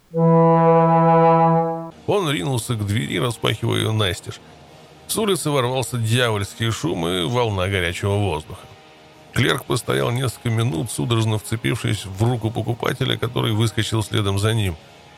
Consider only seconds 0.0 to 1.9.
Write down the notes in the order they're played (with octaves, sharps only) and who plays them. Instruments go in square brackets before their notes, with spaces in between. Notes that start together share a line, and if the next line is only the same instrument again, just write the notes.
[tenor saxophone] E3 [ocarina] B4